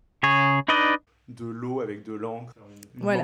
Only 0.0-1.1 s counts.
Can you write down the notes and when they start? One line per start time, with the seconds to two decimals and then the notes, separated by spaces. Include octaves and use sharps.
0.23 C#3 G#4 C#5
0.68 D4 D#4 B4 D5 D#5